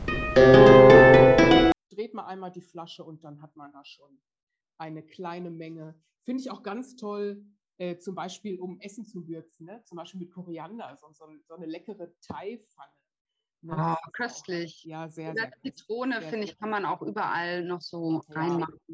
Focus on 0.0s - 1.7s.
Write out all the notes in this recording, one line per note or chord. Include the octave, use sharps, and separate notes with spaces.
D#5
C3
G#3
C5
A4
B4
E4
F#5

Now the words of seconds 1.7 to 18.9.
dreht man einmal die Flasche und dann hat man da schon eine kleine Menge. Finde ich auch ganz toll, äh, zum Beispiel um Essen zu würzen, ne? zum Beispiel mit Koriander, also so, so eine leckere Thai-Pfanne. Ne? Oh, köstlich. ja, sehr, sehr. Zitrone, finde ich, kann man auch überall noch so ja, reinmachen.